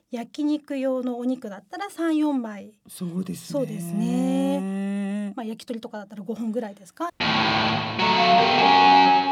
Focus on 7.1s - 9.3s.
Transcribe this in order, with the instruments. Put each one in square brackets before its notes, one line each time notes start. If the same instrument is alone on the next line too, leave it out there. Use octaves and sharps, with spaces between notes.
[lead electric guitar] D#2 A2
[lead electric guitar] F#3 A3 [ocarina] A#5
[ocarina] F5
[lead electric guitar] B3 G4 [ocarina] A#4
[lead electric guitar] F#3 C#4 [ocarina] G#5